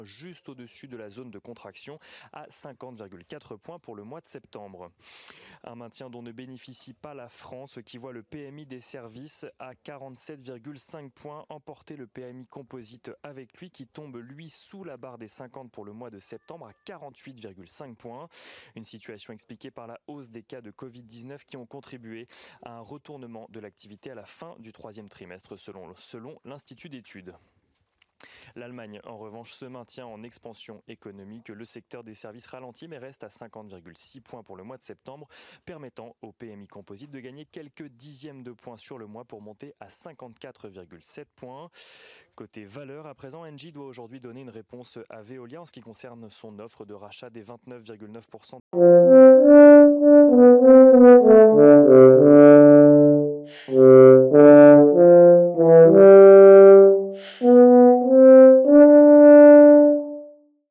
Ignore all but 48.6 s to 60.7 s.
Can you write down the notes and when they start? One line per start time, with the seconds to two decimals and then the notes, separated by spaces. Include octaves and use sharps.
48.76 F3
49.06 C4
49.37 D4
49.99 D4
50.30 B3
50.61 C4
50.92 B3
51.23 A3
51.54 D3
51.85 C3
52.16 D3
53.71 C3
54.32 D3
54.94 F3
55.57 E3
55.87 G3
57.43 B3
58.04 C4
58.66 D4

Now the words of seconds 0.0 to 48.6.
juste au-dessus de la zone de contraction à 50,4 points pour le mois de septembre. Un maintien dont ne bénéficie pas la France qui voit le PMI des services à 47,5 points, emporter le PMI composite avec lui qui tombe lui sous la barre des 50 pour le mois de septembre à 48,5 points. Une situation expliquée par la hausse des cas de Covid-19 qui ont contribué à un retournement de l'activité à la fin du troisième trimestre selon l'Institut d'études. L'Allemagne, en revanche, se maintient en expansion économique. Le secteur des services ralentit mais reste à 50,6 points pour le mois de septembre, permettant au PMI composite de gagner quelques dixièmes de points sur le mois pour monter à 54,7 points. Côté valeur, à présent, Engie doit aujourd'hui donner une réponse à Veolia en ce qui concerne son offre de rachat des 29,9%